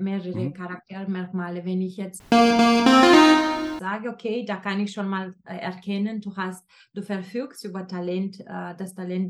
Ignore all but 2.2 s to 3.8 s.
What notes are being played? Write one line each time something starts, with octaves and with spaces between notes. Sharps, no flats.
A#3
A#3
C4
F4
D#4